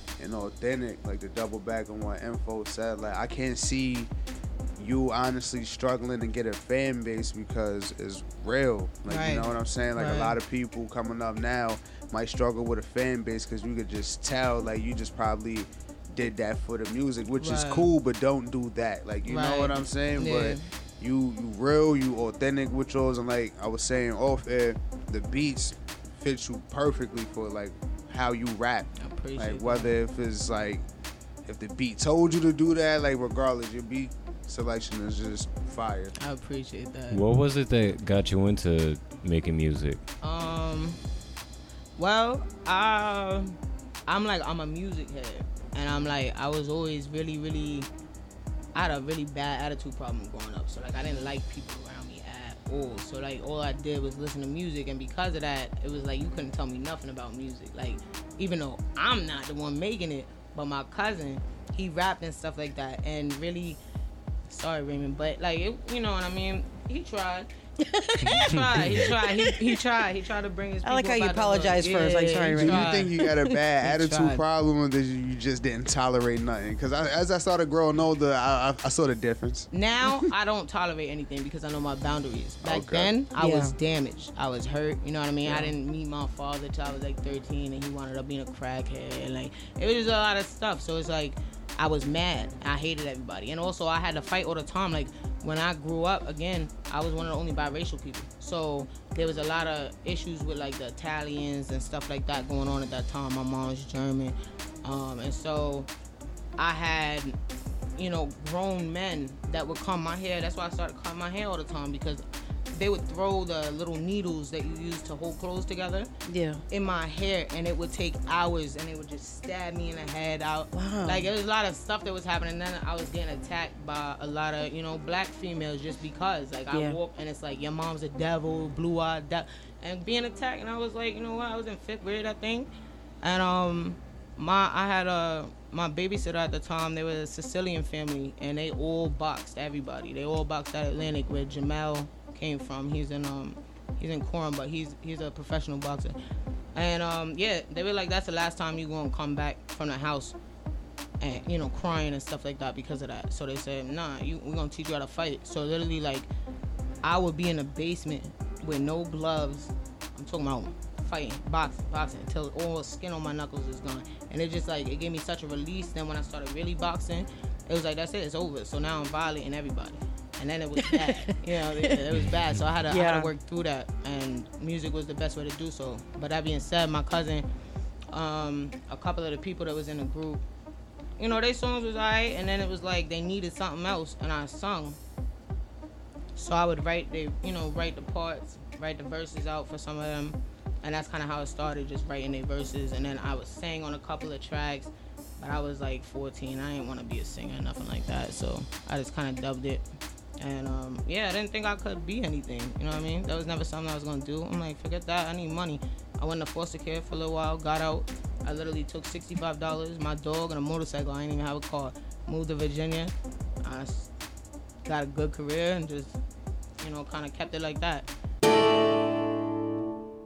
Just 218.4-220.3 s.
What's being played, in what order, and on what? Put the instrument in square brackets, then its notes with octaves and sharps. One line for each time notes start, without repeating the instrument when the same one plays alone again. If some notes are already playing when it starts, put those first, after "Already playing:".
[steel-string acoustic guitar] A2 G#3 D4 A4 D5 [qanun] A3